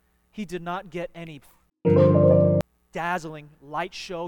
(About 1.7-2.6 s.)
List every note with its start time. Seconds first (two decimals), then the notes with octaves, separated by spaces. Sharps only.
1.85 G2 D3 F3 A#4
1.96 C5
2.14 D5
2.23 C5
2.31 D5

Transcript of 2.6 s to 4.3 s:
dazzling light show.